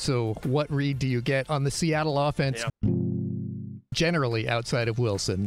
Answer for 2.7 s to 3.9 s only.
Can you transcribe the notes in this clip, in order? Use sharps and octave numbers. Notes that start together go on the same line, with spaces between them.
G#2 C3 F3